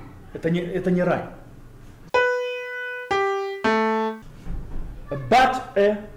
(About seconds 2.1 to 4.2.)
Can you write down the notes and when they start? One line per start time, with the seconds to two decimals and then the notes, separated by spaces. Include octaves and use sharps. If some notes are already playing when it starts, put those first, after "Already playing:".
2.14 B4
3.11 G4
3.64 A3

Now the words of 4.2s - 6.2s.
But a